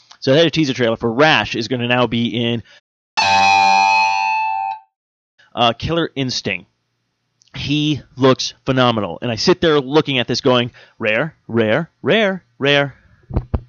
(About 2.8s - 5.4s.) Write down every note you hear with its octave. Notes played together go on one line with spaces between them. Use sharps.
G5 A5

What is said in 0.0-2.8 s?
so I had a teaser trailer for Rash is going to now be in